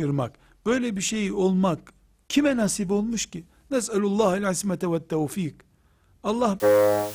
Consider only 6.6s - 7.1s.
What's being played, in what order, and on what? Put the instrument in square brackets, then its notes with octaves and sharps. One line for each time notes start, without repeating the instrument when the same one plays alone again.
[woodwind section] G#2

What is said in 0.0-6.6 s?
kırmak. Böyle bir şey olmak kime nasip olmuş ki? Nes'elullahil asmete ve tevfik. Allah